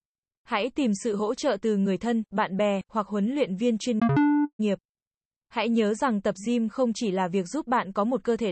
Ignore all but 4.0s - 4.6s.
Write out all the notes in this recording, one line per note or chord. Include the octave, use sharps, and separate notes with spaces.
A#3
C#3
D4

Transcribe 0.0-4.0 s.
hãy tìm sự hỗ trợ từ người thân, bạn bè hoặc huấn luyện viên chuyên